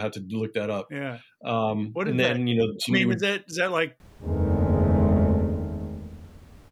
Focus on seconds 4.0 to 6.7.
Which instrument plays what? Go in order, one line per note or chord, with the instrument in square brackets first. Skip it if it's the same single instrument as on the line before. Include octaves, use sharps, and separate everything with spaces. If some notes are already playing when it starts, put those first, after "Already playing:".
[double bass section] F#1 E2 D#3 G#3 A3 C4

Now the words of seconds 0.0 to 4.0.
I have to look that up. Yeah. Um, what and then that, you know, I mean, would, is that is that like